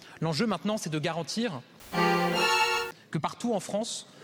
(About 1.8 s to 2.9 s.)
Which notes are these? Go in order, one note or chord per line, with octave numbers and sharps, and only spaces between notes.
F3 G#3 G4 B4
F#4 A#4 A5 C#6 E6 F6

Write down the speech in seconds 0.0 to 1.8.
L'enjeu maintenant, c'est de garantir